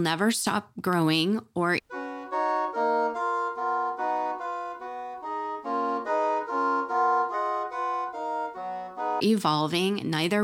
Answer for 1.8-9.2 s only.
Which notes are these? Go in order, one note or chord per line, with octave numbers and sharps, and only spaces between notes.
C#4 F#4 B4
D#4 F#4 C#5
A#3 D#4 A#4
F4 A#4 F5
B3 F4 A#4
B3 D#4 F#4 B4
F4 B4 F5
B3 F#4 B4
D#4 G#4 D#5
A#3 C#4 F4
D#4 G#4 B4 D#5
C#4 F4 A#4
B3 F4 A#4
F4 G#4 D#5 F#5
F4 B4 F#5
D#4 A#4 F5
F#3 B3 F#4
B3 D#4 G#4 B4